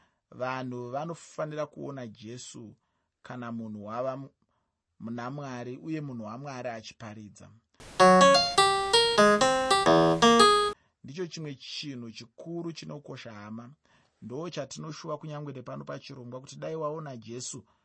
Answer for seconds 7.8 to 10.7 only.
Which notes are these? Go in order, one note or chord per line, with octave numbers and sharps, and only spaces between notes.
F#3
C#4
F5
G4
A#4
G#3
C4
G4
E2
A#3
G#4